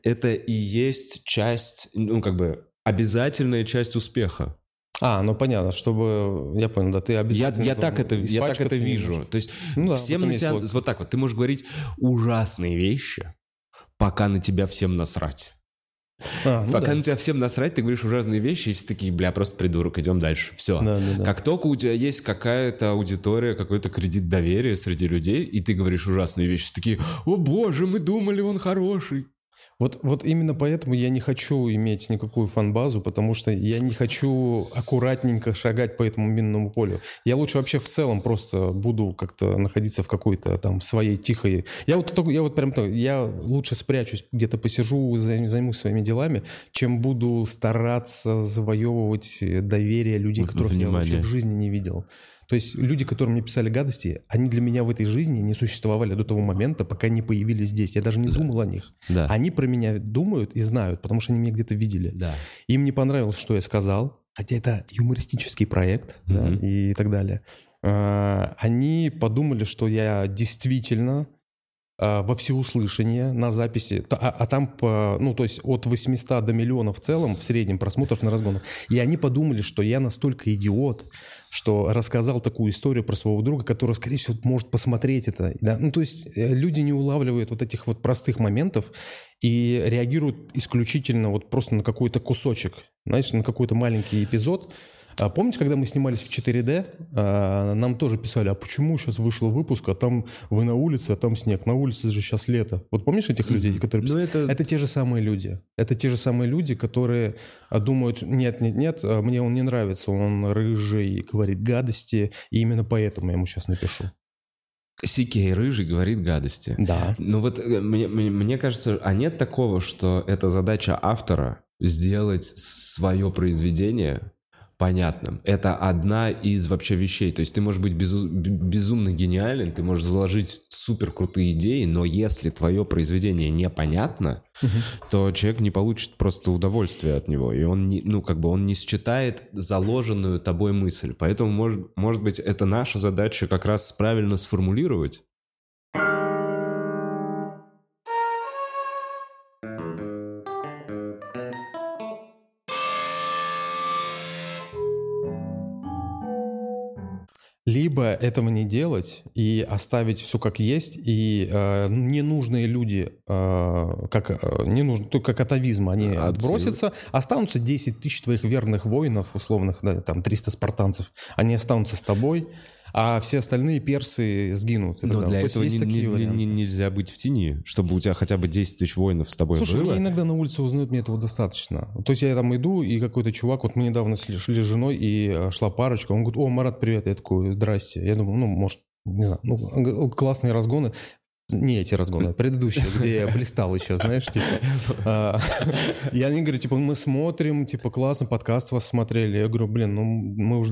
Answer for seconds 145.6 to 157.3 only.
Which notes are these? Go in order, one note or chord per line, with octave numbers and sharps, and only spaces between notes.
D#3 G3 G#3 G4 F6
A#4
C#5
A2
E2
G#2
G4
D3
G#2
D5
B2
A#5
E4
A3
A4 C5 D6
E1 G#4 B5
G2 E3 G3 B3 C#5
A1 F2 C#4 D4 G5 G#5
G#3 A3 B4 F#5
E1 F#2 G3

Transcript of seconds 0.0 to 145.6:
это и есть часть, ну как бы обязательная часть успеха. А, ну понятно, чтобы... Я понял, да, ты Я, обязательно... я так это, я так это вижу. То есть Ну да, всем на тебя логика. вот так вот. Ты можешь говорить ужасные вещи, пока на тебя всем насрать. А, ну пока да. на тебя всем насрать, ты говоришь ужасные вещи, и все такие, бля, просто придурок, идем дальше. Все. Да, да, да. Как только у тебя есть какая-то аудитория, какой-то кредит доверия среди людей, и ты говоришь ужасные вещи, все такие, о боже, мы думали, он хороший. Вот, вот именно поэтому я не хочу иметь никакую фан-базу, потому что я не хочу аккуратненько шагать по этому минному полю. Я лучше вообще в целом просто буду как-то находиться в какой-то там своей тихой... Я вот, я вот прям так, я лучше спрячусь, где-то посижу, займ- займусь своими делами, чем буду стараться завоевывать доверие людей, Вот которых я внимание. вообще в жизни не видел. То есть люди, которые мне писали гадости, они для меня в этой жизни не существовали до того момента, пока не появились здесь. Я даже не думал о них. Да. Они про меня думают и знают, потому что они меня где-то видели. Да. Им не понравилось, что я сказал, хотя это юмористический проект да, Мгм. и так далее. А, Они подумали, что я действительно а, во всеуслышание на записи, а, а там, по, ну, то есть от 800 до миллиона в целом, в среднем просмотров на разгонах. И они подумали, что я настолько идиот, что рассказал такую историю про своего друга, который, скорее всего, может посмотреть это. да. Ну, то есть э, люди не улавливают вот этих вот простых моментов и реагируют исключительно вот просто на какой-то кусочек, знаешь, на какой-то маленький эпизод. А помните, когда мы снимались в 4D, а, нам тоже писали, а почему сейчас вышел выпуск, а там вы на улице, а там снег, на улице же сейчас лето. Вот помнишь этих людей, которые Ну, писали? это- Это те же самые люди. Это те же самые люди, которые а, думают, нет, нет, нет, а, мне он не нравится, он рыжий, говорит гадости, и именно поэтому я ему сейчас напишу. Сикей рыжий говорит гадости. Да. Ну вот э, мне, мне- мне кажется, а нет такого, что это задача автора сделать свое произведение понятным. Это одна из вообще вещей. То есть ты можешь быть безу- безумно гениален, ты можешь заложить супер крутые идеи, но если твое произведение непонятно, то человек не получит просто удовольствия от него, и он не, ну как бы он не считает заложенную тобой мысль. Поэтому может, может быть это наша задача как раз правильно сформулировать.